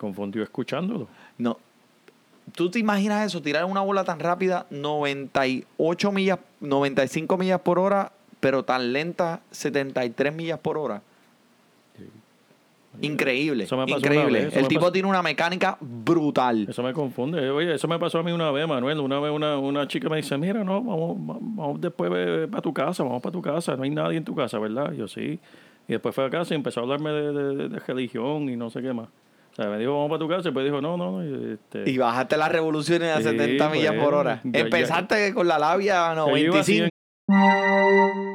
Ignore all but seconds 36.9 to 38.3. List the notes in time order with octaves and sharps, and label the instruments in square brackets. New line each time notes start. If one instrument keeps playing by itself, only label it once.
[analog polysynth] G3 A#5 B6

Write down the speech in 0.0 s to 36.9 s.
confundió escuchándolo. No. ¿Tú te imaginas eso? Tirar una bola tan rápida, 98 millas, 95 millas por hora, pero tan lenta, 73 millas por hora. Increíble, Eso me pasó increíble. eso El me tipo pasó- tiene una mecánica brutal. Eso me confunde. Oye, eso me pasó a mí una vez, Manuel. Una vez una, una chica me dice, mira, no, vamos, vamos después para tu casa, vamos para tu casa. No hay nadie en tu casa, ¿verdad? Yo sí. Y después fue a casa y empezó a hablarme de, de- de religión y no sé qué más. O sea, me dijo, vamos para tu casa, y después dijo, no, no, este, Y bajaste las revoluciones a Sí, 70 millas por hora. ya- ya- Empezaste con la labia a yo iba a 100